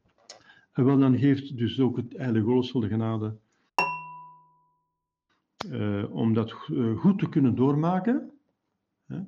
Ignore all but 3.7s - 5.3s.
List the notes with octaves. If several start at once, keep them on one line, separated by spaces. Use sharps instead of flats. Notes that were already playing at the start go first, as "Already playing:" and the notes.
B5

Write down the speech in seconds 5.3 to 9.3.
uh, om dat uh, goed te kunnen doormaken, hè?